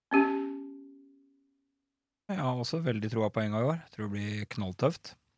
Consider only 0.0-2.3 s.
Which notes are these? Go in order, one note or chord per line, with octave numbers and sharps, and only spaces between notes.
B3 C#4 G4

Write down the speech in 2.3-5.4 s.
Jeg har også veldig troa på Enga i år. Tror det blir knalltøft.